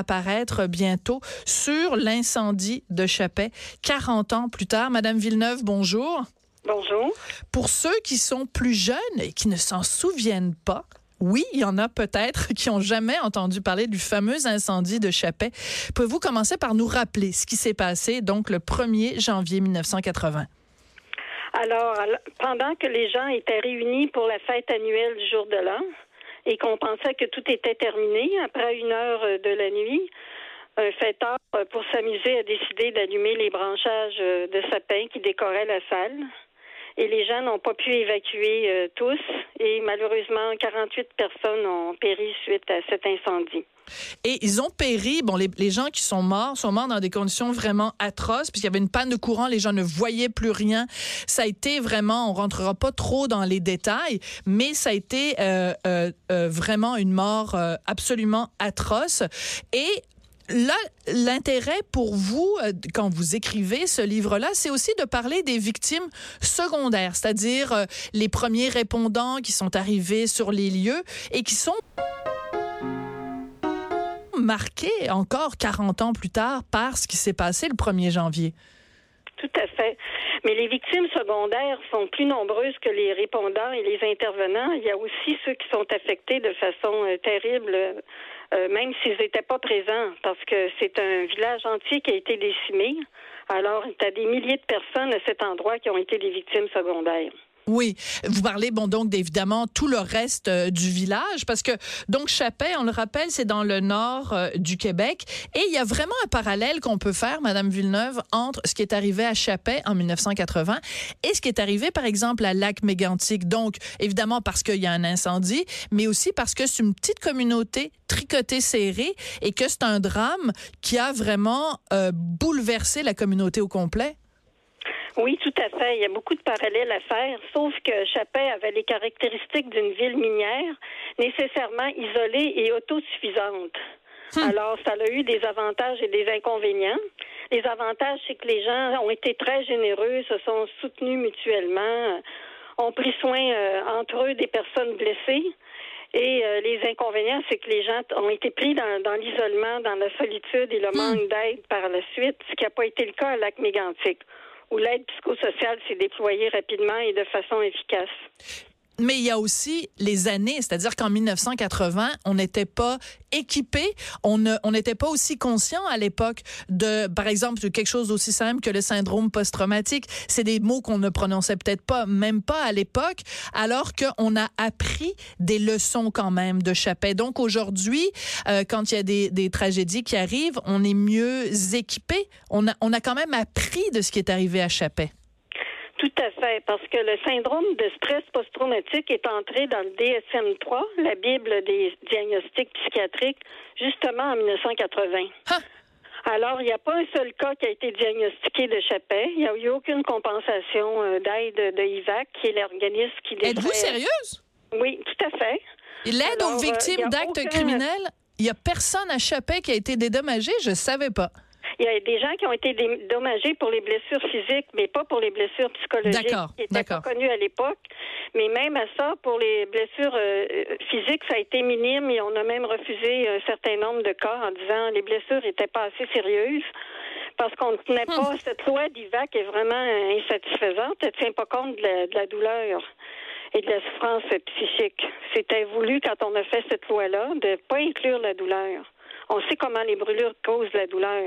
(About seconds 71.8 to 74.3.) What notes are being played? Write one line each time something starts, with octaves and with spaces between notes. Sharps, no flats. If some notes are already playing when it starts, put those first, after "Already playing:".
C#5 F5
C5 D#5
F4 G#4
C3 F#3
D#4 F#4
F4 G#4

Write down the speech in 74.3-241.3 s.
marqués encore 40 ans plus tard par ce qui s'est passé le 1er janvier. Tout à fait. Mais les victimes secondaires sont plus nombreuses que les répondants et les intervenants. Il y a aussi ceux qui sont affectés de façon euh, terrible, euh, même s'ils n'étaient pas présents, parce que c'est un village entier qui a été décimé. Alors, il y a des milliers de personnes à cet endroit qui ont été des victimes secondaires. Oui, vous parlez bon donc d'évidemment tout le reste euh, du village parce que donc Chapet, on le rappelle, c'est dans le nord euh, du Québec et il y a vraiment un parallèle qu'on peut faire madame Villeneuve entre ce qui est arrivé à Chapet en 1980 et ce qui est arrivé par exemple à Lac Mégantic. Donc évidemment parce qu'il y a un incendie, mais aussi parce que c'est une petite communauté tricotée serrée et que c'est un drame qui a vraiment euh, bouleversé la communauté au complet. Oui, tout à fait. Il y a beaucoup de parallèles à faire, sauf que Chapet avait les caractéristiques d'une ville minière, nécessairement isolée et autosuffisante. Hmm. Alors, ça a eu des avantages et des inconvénients. Les avantages, c'est que les gens ont été très généreux, se sont soutenus mutuellement, ont pris soin euh, entre eux des personnes blessées. Et euh, les inconvénients, c'est que les gens ont été pris dans, dans l'isolement, dans la solitude et le hmm. manque d'aide par la suite, ce qui n'a pas été le cas à Lac Mégantic où l'aide psychosociale s'est déployée rapidement et de façon efficace. Mais il y a aussi les années, c'est-à-dire qu'en 1980, on n'était pas équipé, on n'était pas aussi conscient à l'époque de, par exemple, de quelque chose aussi simple que le syndrome post-traumatique. C'est des mots qu'on ne prononçait peut-être pas, même pas à l'époque, alors qu'on a appris des leçons quand même de Chapet. Donc aujourd'hui, euh, quand il y a des, des, tragédies qui arrivent, on est mieux équipé. On a, on a quand même appris de ce qui est arrivé à Chapet. Tout à fait, parce que le syndrome de stress post-traumatique est entré dans le DSM-3, la Bible des diagnostics psychiatriques, justement en 1980. Alors, il n'y a pas un seul cas qui a été diagnostiqué de Chapet. Il n'y a eu aucune compensation euh, d'aide de IVAC, qui est l'organisme qui Êtes-vous sérieuse? Oui, tout à fait. L'aide aux euh, victimes d'actes criminels, il n'y a personne à Chapet qui a été dédommagé? Je ne savais pas. Il y a des gens qui ont été dédommagés pour les blessures physiques, mais pas pour les blessures psychologiques qui étaient pas connues à l'époque. Mais même à ça, pour les blessures euh, physiques, ça a été minime et on a même refusé un certain nombre de cas en disant les blessures n'étaient pas assez sérieuses parce qu'on ne tenait pas. Hmm. Cette loi d'IVAC est vraiment insatisfaisante. Elle ne tient pas compte de la, de la douleur et de la souffrance psychique. C'était voulu, quand on a fait cette loi-là, de ne pas inclure la douleur. On sait comment les brûlures causent la douleur.